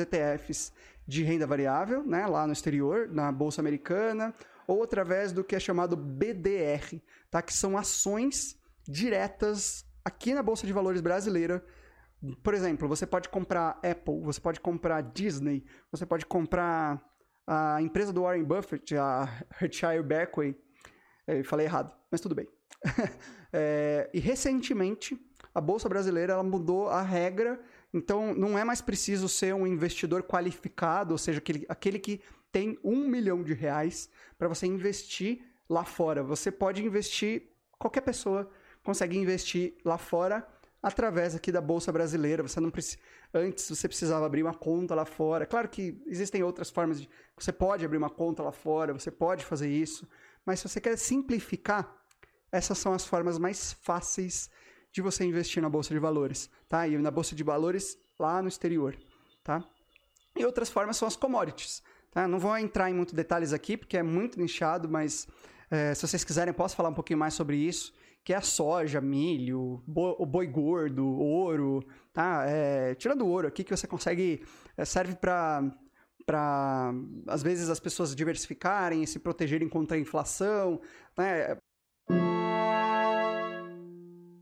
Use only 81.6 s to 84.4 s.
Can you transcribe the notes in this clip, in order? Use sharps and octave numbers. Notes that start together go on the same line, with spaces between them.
F3 A3 C#5 E5